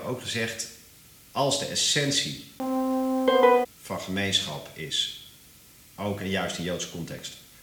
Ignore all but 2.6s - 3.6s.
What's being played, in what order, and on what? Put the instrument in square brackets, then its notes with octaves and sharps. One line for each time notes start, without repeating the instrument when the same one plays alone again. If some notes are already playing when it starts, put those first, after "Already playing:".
Already playing: [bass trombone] C4
[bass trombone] B3 [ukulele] C5
[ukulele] B4